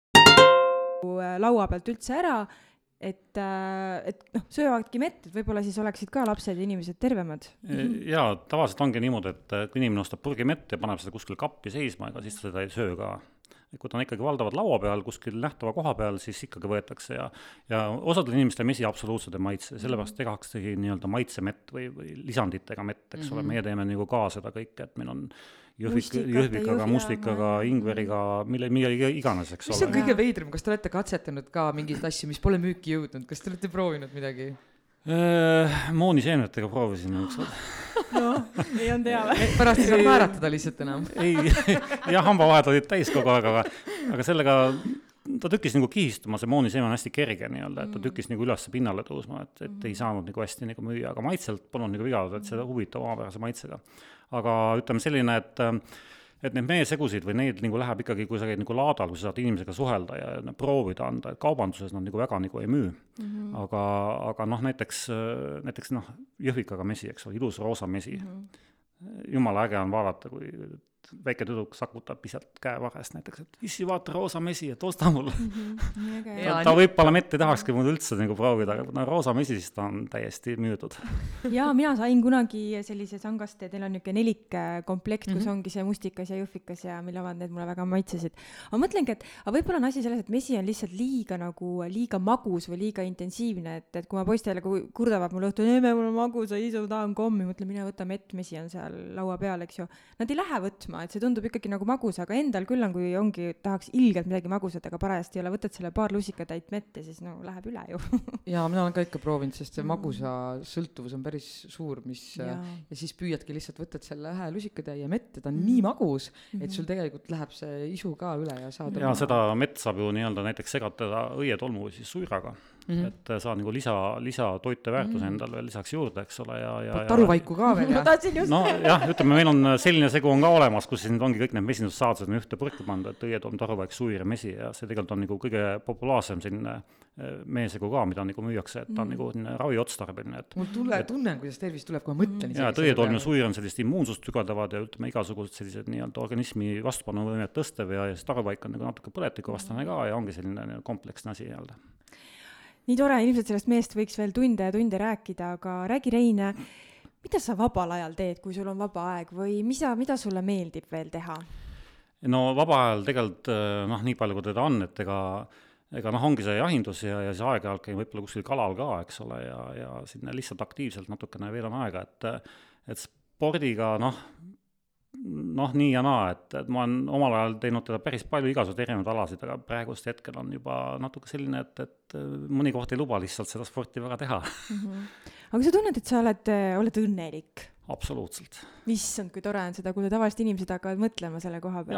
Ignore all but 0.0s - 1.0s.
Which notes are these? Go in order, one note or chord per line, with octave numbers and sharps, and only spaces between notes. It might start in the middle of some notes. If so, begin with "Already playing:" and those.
A#5
F5
C5